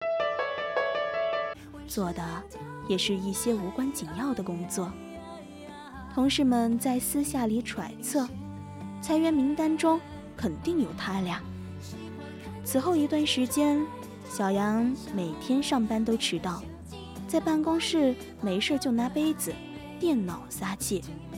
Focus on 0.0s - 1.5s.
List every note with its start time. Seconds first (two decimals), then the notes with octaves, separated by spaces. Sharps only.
0.01 E5
0.20 D5
0.39 C#5
0.58 D5
0.77 C#5
0.95 D5
1.14 E5
1.33 D5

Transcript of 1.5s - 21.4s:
做的也是一些无关紧要的工作。同事们在私下里揣测，裁员名单中肯定有他俩。此后一段时间，小杨每天上班都迟到，在办公室没事就拿杯子、电脑撒气，